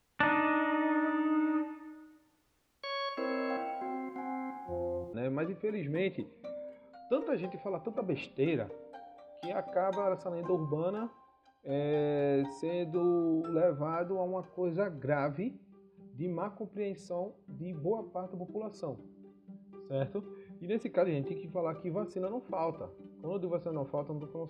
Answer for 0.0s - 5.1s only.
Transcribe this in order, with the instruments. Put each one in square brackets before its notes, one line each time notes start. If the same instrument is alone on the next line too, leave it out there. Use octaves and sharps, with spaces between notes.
[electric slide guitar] D4 D#4
[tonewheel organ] C#5 C#6
[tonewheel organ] C4 E4 C#5 [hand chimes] A#4 C5 D#5
[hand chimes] F5 G5
[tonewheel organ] C4 [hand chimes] F#4
[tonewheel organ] C4 [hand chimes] F#5 G#5
[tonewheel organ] F2 [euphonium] F3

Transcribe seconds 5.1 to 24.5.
né? Mas infelizmente, tanta gente fala tanta besteira que acaba essa lenda urbana é, sendo levado a uma coisa grave de má compreensão de boa parte da população, certo? E nesse caso a gente tem que falar que vacina não falta. Quando eu digo vacina não falta, não estou falando